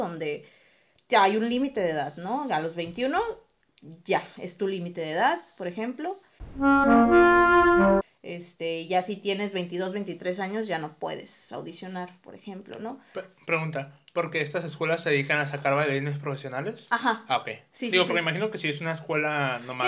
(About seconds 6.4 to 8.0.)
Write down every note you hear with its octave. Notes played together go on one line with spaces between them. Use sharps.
C#4
A#3
F4
G3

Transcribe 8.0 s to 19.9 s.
Este, ya si tienes 22, 23 años ya no puedes audicionar, por ejemplo, ¿no? pregunta, ¿por qué estas escuelas se dedican a sacar bailarines profesionales? Ajá. Ah, ok. Sí, Digo, porque imagino que si es una escuela nomás